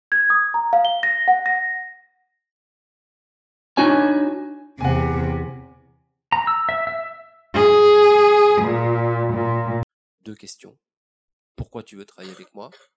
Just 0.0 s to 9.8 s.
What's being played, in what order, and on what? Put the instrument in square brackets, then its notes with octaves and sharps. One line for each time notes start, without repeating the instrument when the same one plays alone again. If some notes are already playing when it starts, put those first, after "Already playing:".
[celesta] G#6
D#6
A#5
F5
G7
A#6
F#5
A#6
[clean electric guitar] D4 D#4 F#4 C#5 G#5
[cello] E2 C3 [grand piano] F#5 G#5
[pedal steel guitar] A#5
E6
E5
E5
[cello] G#4
A#2
A#2